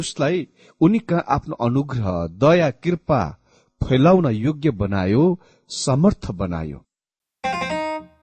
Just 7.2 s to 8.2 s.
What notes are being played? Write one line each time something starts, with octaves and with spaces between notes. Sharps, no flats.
C4
F4
C4
D#4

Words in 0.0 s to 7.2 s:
उसलाई उनी कहाँ आफ्नो अनुग्रह दया कृपा फैलाउन योग्य बनायो समर्थ बनायो।